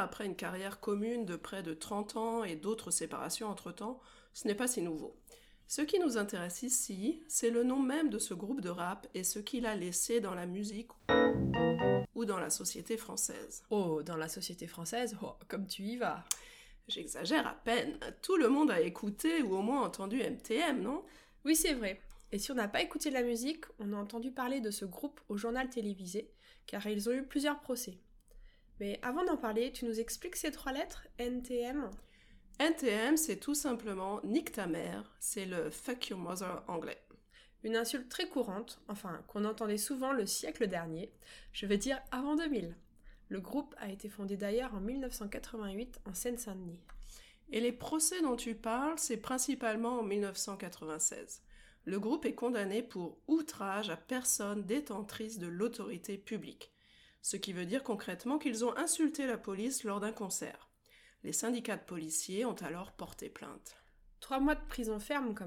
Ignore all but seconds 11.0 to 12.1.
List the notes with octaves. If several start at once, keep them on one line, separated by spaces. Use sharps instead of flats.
A#3 C#4 D#4 A4 B4 A#6
C2 F2
E3 A#3 A#5
C3 G3 B3 A#5